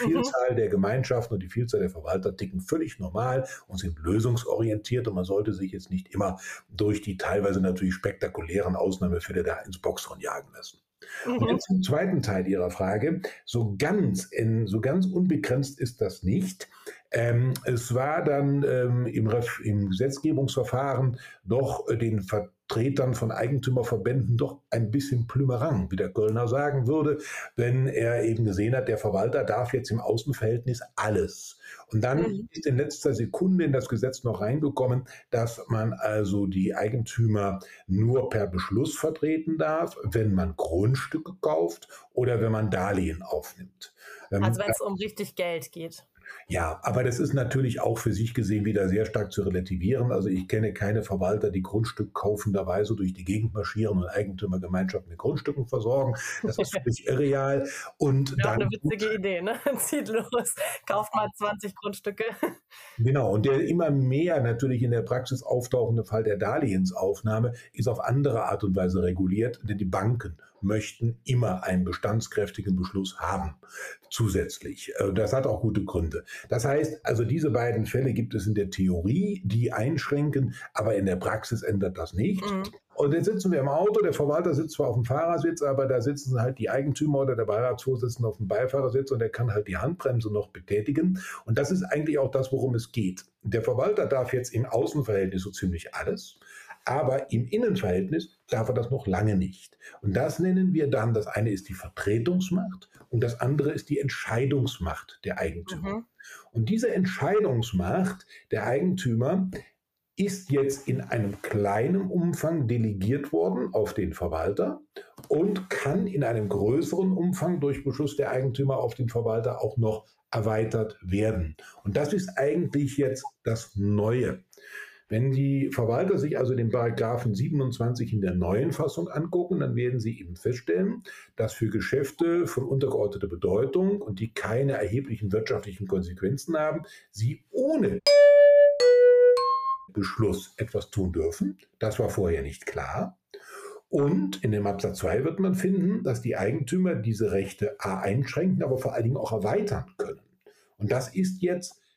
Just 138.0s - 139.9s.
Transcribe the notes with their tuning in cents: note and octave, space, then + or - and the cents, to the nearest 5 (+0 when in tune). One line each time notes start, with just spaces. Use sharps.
D5 -30
B4 -10
C6 +35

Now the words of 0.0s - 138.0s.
Vielzahl mhm. der Gemeinschaften und die Vielzahl der Verwalter ticken völlig normal und sind lösungsorientiert und man sollte sich jetzt nicht immer durch die teilweise natürlich spektakulären Ausnahmefälle da ins Boxhorn jagen lassen. Und mhm. jetzt zum zweiten Teil Ihrer Frage. So ganz, in, so ganz unbegrenzt ist das nicht. Ähm, es war dann ähm, im, im, Gesetzgebungsverfahren doch äh, den Ver Vertretern von Eigentümerverbänden doch ein bisschen Plümerang, wie der Kölner sagen würde, wenn er eben gesehen hat, der Verwalter darf jetzt im Außenverhältnis alles. Und dann mhm. ist in letzter Sekunde in das Gesetz noch reingekommen, dass man also die Eigentümer nur per Beschluss vertreten darf, wenn man Grundstücke kauft oder wenn man Darlehen aufnimmt. Ähm, also wenn es um richtig Geld geht. Ja, aber das ist natürlich auch für sich gesehen wieder sehr stark zu relativieren. Also ich kenne keine Verwalter, die Grundstück kaufenderweise durch die Gegend marschieren und Eigentümergemeinschaften mit Grundstücken versorgen. Das ist völlig irreal. Und ja, dann, eine witzige Idee, ne? Zieht los, kauft mal 20 Grundstücke. Genau, und der immer mehr natürlich in der Praxis auftauchende Fall der Darlehensaufnahme ist auf andere Art und Weise reguliert, denn die Banken möchten immer einen bestandskräftigen Beschluss haben, zusätzlich. Äh, das hat auch gute Gründe. Das heißt, also diese beiden Fälle gibt es in der Theorie, die einschränken, aber in der Praxis ändert das nicht. Mhm. Und jetzt sitzen wir im Auto, der Verwalter sitzt zwar auf dem Fahrersitz, aber da sitzen halt die Eigentümer oder der Beiratsvorsitzende auf dem Beifahrersitz und der kann halt die Handbremse noch betätigen. Und das ist eigentlich auch das, worum es geht. Der Verwalter darf jetzt im Außenverhältnis so ziemlich alles. Aber im Innenverhältnis darf er das noch lange nicht. Und das nennen wir dann, das eine ist die Vertretungsmacht und das andere ist die Entscheidungsmacht der Eigentümer. Mhm. Und diese Entscheidungsmacht der Eigentümer ist jetzt in einem kleinen Umfang delegiert worden auf den Verwalter und kann in einem größeren Umfang durch Beschluss der Eigentümer auf den Verwalter auch noch erweitert werden. Und das ist eigentlich jetzt das Neue. Wenn die Verwalter sich also den Paragraphen 27 in der neuen Fassung angucken, dann werden sie eben feststellen, dass für Geschäfte von untergeordneter Bedeutung und die keine erheblichen wirtschaftlichen Konsequenzen haben, sie ohne